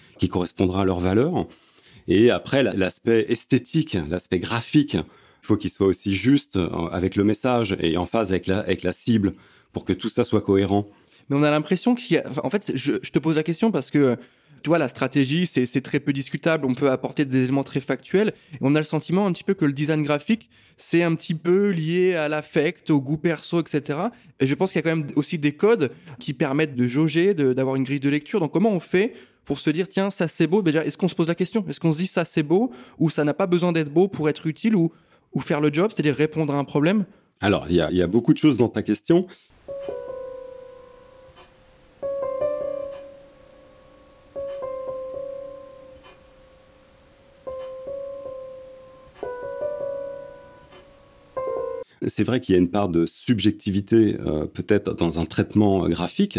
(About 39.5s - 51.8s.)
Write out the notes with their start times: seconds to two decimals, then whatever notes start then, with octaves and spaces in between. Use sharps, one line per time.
39.68 C#5
39.88 B4
40.08 C5
42.03 C#5
42.22 C5
42.41 D5
42.61 C#5
44.36 C#5
44.62 C5
44.87 C5
45.14 C#5
47.47 C5
47.87 C#5
48.25 C5
49.23 B4
49.43 C#5
49.61 D5
49.80 C#5
51.37 C5
51.47 A#4
51.57 B4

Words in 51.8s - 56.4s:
C'est vrai qu'il y a une part de subjectivité euh, peut-être dans un traitement graphique,